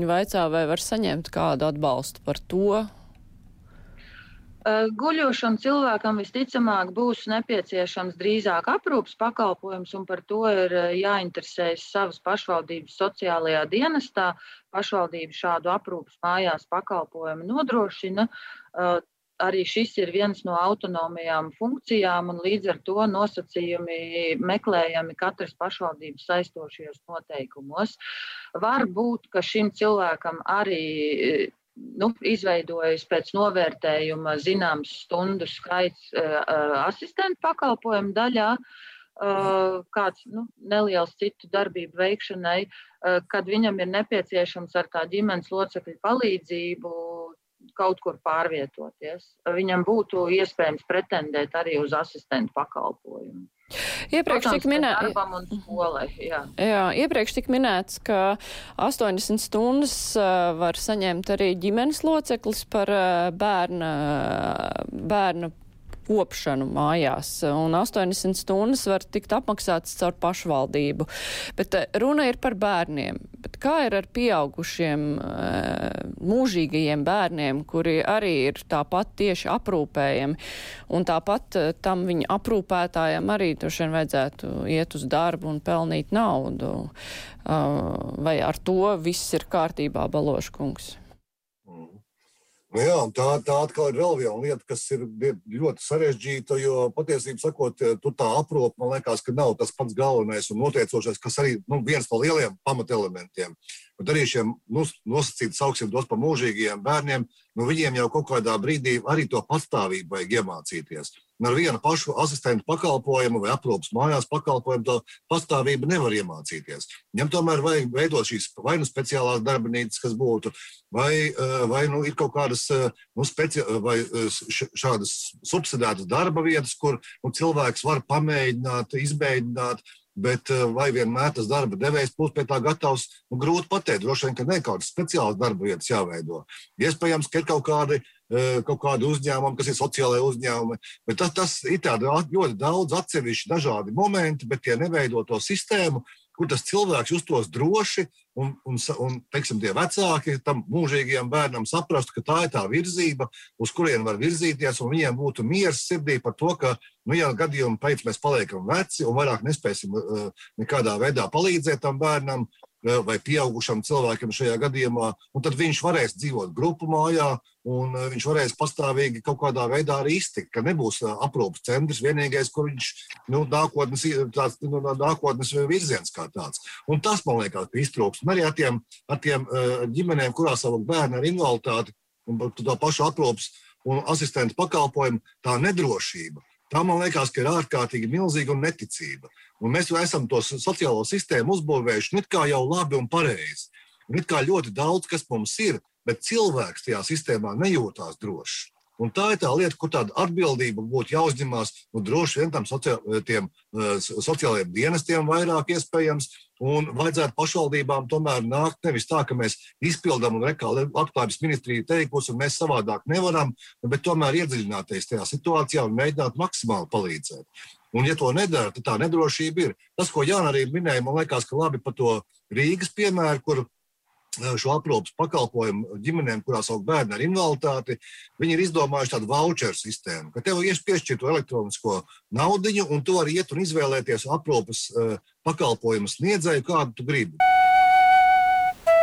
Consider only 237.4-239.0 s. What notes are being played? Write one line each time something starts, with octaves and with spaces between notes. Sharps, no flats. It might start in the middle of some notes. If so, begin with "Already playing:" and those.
Already playing: F#5
E5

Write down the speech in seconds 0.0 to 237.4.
Viņi vaicā, vai var saņemt kādu atbalstu par to. Guļošam cilvēkam visticamāk būs nepieciešams drīzāk aprūpas pakalpojums, un par to ir jāinteresējas savas pašvaldības sociālajā dienestā. Pašvaldība šādu aprūpas mājās pakalpojumu nodrošina arī šis ir viens no autonomajām funkcijām, un līdz ar to nosacījumi meklējami katras pašvaldības saistošajos noteikumos. Var būt, ka šim cilvēkam arī nu, izveidojas pēc novērtējuma zināms stundu skaits uh, asistentu pakalpojumu daļā. Uh, kāds nu, neliels citu darbību veikšanai, kad viņam ir nepieciešams ar tā ģimenes locekļu palīdzību kaut kur pārvietoties. Viņam būtu iespējams pretendēt arī uz asistentu pakalpojumu. Iepriekš tika minēts, jā. Jā, iepriekš tika minēts, ka 80 stundas var saņemt arī ģimenes loceklis par bērna, bērna kopšanu mājās, un 80 stundas var tikt apmaksātas caur pašvaldību. Bet runa ir par bērniem. Kā ir ar pieaugušiem eh, mūžīgajiem bērniem, kuri arī ir tāpat tieši aprūpējami, un tāpat eh, tam viņa aprūpētājiem arī droši vien vajadzētu iet uz darbu un pelnīt naudu? Vai ar to viss ir kārtībā, Baloškungs? Nu jā, tā, tā atkal ir vēl viena lieta, kas ir ļoti sarežģīta. Jo patiesībā sakot, tur tā aprūpe man liekas, ka nav tas pats galvenais un noteicošais, kas arī nu, viens no lieliem pamatelementiem. Bet arī šiem nosacītiem, sauksim tos par mūžīgiem bērniem, nu, viņiem jau kaut kādā brīdī arī to patstāvību vajag iemācīties. Un ar vienu pašu asistentu pakalpojumu vai aprūpas mājās pakalpojumu to pastāvību nevar iemācīties. Viņam tomēr vajag veidot šīs vai nu speciālās darbnīcas, kas būtu, vai, eh, vai nu, ir kaut kādas eh, nu, speci, vai eh, šādas subsidētas darba vietas, kur nu, cilvēks var pamēģināt, izmēģināt. Bet vai vienmēr tas darba devējs būs pie tā gatavs, nu, grūti pateikt. Droši vien, ka ne kādas speciālas darba vietas jāveido. Iespējams, ka ir kaut kādi kaut kādu uzņēmumu, kas ir sociālai uzņēmumi. Bet tas, tas ir ļoti daudz atsevišķi dažādi momenti, bet tie neveido to sistēmu, kur tas cilvēks justos droši un, un, un teiksim, tie vecāki tam mūžīgajam bērnam saprastu, ka tā ir tā virzība, uz kurien var virzīties, un viņiem būtu miers sirdī par to, ka, nu, ja gadījumā pēc mēs paliekam veci un vairāk nespēsim uh, nekādā veidā palīdzēt tam bērnam, vai pieaugušam cilvēkam šajā gadījumā, un tad viņš varēs dzīvot grupu mājā, un viņš varēs pastāvīgi kaut kādā veidā arī iztikt, ka nebūs aprūpas centrs vienīgais, kur viņš nu, nākotnes, tāds, nu, nākotnes virziens kā tāds. Un tas, man liekas, iztrūks. Un arī ar tiem, ar tiem ģimenēm, kurās savu bērnu ar invaliditāti un to pašu aprūpas un asistentu pakalpojumu, tā nedrošība Tā man liekas, ka ir ārkārtīgi milzīga un neticība. Un mēs jau esam to sociālo sistēmu uzbūvējuši ne kā jau labi un pareizi. Un kā ļoti daudz kas mums ir, bet cilvēks tajā sistēmā nejūtās drošs. Un tā ir tā lieta, kur tāda atbildība būtu jāuzņemās nu, droši vien tam sociālajiem, sociālajiem dienestiem vairāk iespējams, Un vajadzētu pašvaldībām tomēr nākt nevis tā, ka mēs izpildām un labklājības ministrija teikusi, un mēs savādāk nevaram, bet tomēr iedziļināties tajā situācijā un mēģināt maksimāli palīdzēt. Un, ja to nedara, tad tā nedrošība ir. Tas, ko Jānis arī minēja, man liekas, ka labi par to Rīgas piemēru, kur šo aprūpas pakalpojumu ģimenēm, kurās aug bērni ar invaliditāti, viņi ir izdomājuši tādu voucheru sistēmu, ka tev ir piešķirta elektronisko naudu, un tu vari iet un izvēlēties aprūpas pakalpojumu sniedzēju, kādu tu gribi.